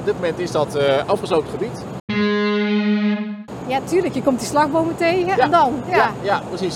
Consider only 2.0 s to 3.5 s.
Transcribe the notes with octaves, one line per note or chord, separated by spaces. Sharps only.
G#3